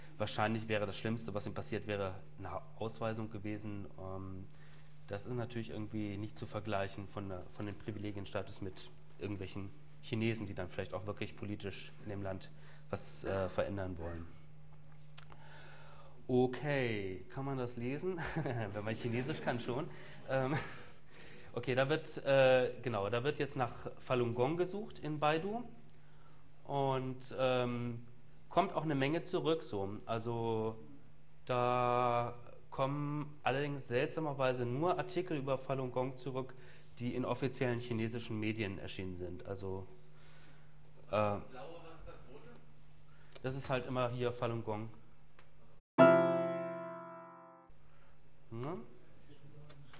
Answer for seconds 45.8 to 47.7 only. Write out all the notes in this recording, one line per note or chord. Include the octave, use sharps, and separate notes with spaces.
C3 F3 E4 E5 E6 F6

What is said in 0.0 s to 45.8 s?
wahrscheinlich wäre das Schlimmste, was ihm passiert wäre, eine Ausweisung gewesen. Ähm, das ist natürlich irgendwie nicht zu vergleichen von, von dem Privilegienstatus mit irgendwelchen Chinesen, die dann vielleicht auch wirklich politisch in dem Land was äh, verändern wollen. Okay, kann man das lesen? Wenn man Chinesisch kann schon. Ähm, okay, da wird, äh, genau, da wird jetzt nach Falun Gong gesucht in Baidu und ähm, kommt auch eine Menge zurück. So. Also da kommen allerdings seltsamerweise nur Artikel über Falun Gong zurück, die in offiziellen chinesischen Medien erschienen sind. Also äh, das ist halt immer hier Falun Gong.